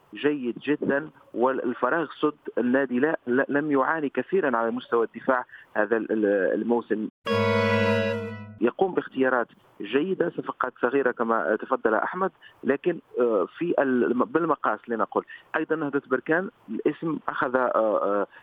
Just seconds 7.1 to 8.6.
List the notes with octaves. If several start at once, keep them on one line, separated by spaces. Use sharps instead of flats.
G#2 A3 A#4 B4 C#5 E5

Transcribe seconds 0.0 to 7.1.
جيد جدا والفراغ سد النادي لا لم يعاني كثيرا على مستوى الدفاع هذا الموسم.